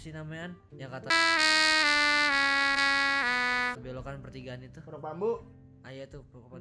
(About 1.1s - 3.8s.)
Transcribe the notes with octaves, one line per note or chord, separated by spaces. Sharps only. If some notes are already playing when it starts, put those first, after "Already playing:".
Already playing: E4
D#4
D4
C#4
C#4
B3